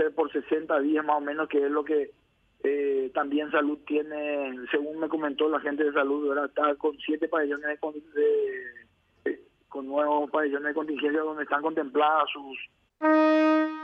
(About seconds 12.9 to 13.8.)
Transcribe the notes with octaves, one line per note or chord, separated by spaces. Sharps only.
D#4